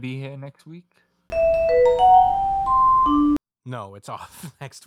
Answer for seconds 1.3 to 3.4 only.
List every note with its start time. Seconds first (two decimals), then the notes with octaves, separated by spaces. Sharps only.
1.32 E5
1.54 E5
1.69 B4
1.86 A#5
1.99 F#5
2.14 G5
2.66 C6
3.06 D4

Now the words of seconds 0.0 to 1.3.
be here next week?